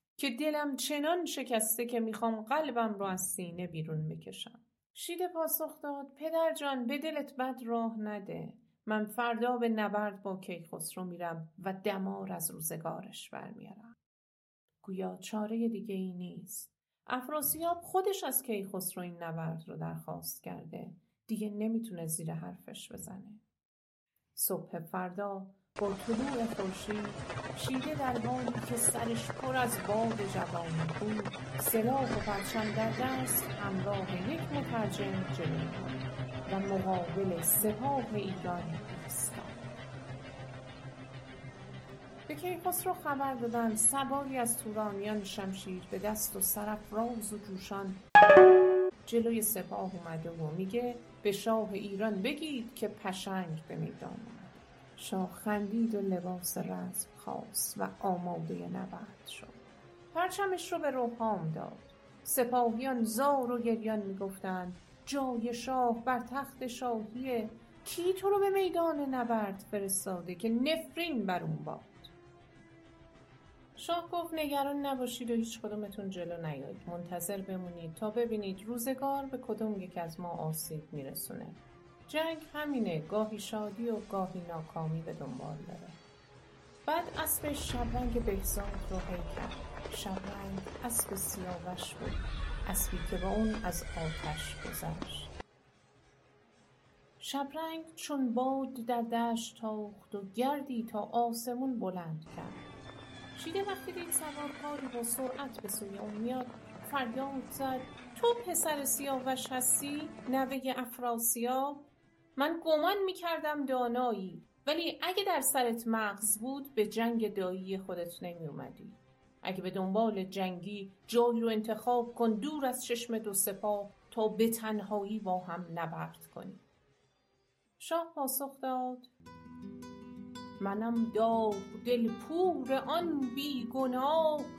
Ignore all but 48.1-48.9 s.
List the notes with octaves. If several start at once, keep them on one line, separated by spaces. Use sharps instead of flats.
G#5
D#5
D5
F#4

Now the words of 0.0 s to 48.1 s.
که دلم چنان شکسته که می‌خوام قلبم رو از سینه بیرون بکشم. شیده پاسخ داد پدر جان به دلت بد راه نده. من فردا به نبرد با کیخسرو میرم و دمار از روزگارش برمیارم. گویا چاره دیگه ای نیست. افراسیاب خودش از کیخسرو این نبرد رو درخواست کرده. دیگه نمی‌تونه زیر حرفش بزنه. صبح فردا با طلوع خورشید شیده در حالی که سرش پر از باد جوانی بود سلاح و پرچم در دست همراه یک مترجم جلو و مقابل سپاه ایران ایستاد. به کیخسرو خبر دادن سواری از تورانیان شمشیر به دست و سرافراز و جوشان